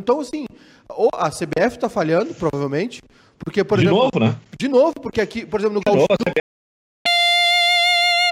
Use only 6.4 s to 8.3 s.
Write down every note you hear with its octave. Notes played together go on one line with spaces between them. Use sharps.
F5